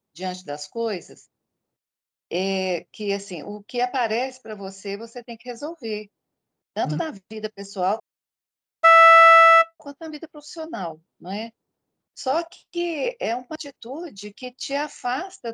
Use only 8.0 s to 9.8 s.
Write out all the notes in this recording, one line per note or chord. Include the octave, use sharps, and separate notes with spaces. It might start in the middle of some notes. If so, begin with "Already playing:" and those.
E5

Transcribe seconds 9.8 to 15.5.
quanto na vida profissional, não é? Só que é uma atitude que te afasta